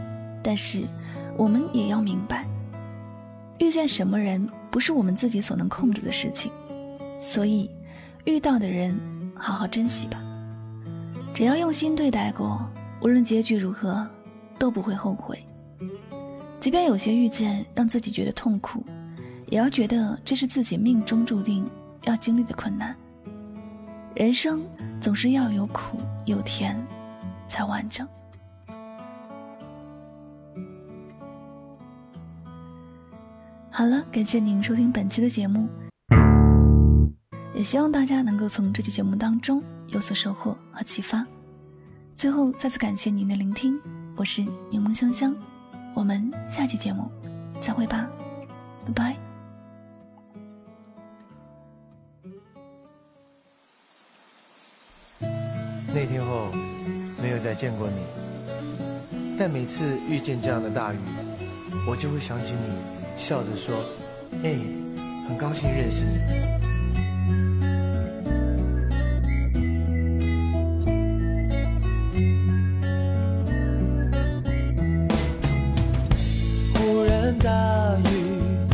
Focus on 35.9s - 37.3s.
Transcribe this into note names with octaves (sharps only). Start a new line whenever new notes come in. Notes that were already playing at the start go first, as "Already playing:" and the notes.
D2 A2